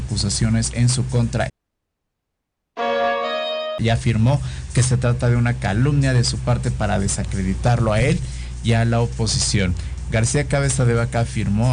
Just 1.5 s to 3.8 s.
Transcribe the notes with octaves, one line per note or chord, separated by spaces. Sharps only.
A#3 C#5
D#5